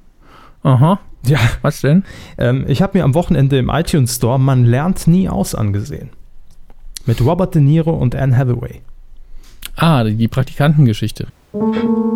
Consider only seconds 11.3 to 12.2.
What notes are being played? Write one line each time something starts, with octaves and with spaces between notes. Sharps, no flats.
G#3
A3
A#3
A3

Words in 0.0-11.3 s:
Aha. Ja. Was denn? Ähm, ich habe mir am Wochenende im iTunes Store Man lernt nie aus angesehen. Mit Robert De Niro und Anne Hathaway. Ah, die Praktikantengeschichte.